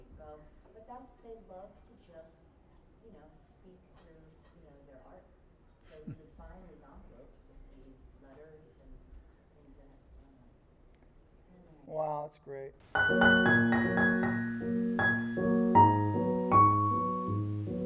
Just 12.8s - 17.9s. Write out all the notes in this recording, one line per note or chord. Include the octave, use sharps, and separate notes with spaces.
F#6
F#3 A#3
F#6
A#2 G#6
A#6
F#3 A#3
G#6
A#2 A#6
F#3 A#3
A#2 G#6
F#3 A#3
G#2 A#5
F#3 B3
G#2 C#6
F#3 B3
G#2
F#3 B3